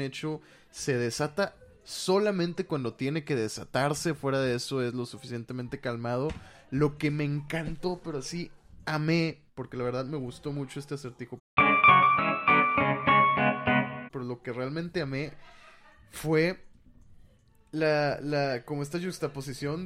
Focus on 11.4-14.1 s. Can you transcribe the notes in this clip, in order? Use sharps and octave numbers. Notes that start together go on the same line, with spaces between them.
D3 G#3 C#4 D6
D6
C#3 F#3 C#6
D6
E3 G#3 C#4 E6
D3 F#3 B3 D6
C#3 G#3 C#4
C#3 G#3 C#4 C#6
C#3 G#3 B3
C#3 G#3 B3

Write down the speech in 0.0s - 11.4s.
hecho, se desata solamente cuando tiene que desatarse, fuera de eso es lo suficientemente calmado, lo que me encantó, pero sí amé, porque la verdad me gustó mucho este acertijo,